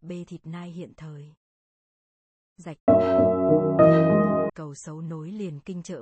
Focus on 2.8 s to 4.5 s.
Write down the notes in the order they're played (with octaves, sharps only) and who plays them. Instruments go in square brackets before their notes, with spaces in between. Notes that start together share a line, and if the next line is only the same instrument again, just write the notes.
[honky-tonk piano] F#2 E5
F#2
D#3
E3 D#5
G#3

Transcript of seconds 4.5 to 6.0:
cầu xấu nối liền kinh chợ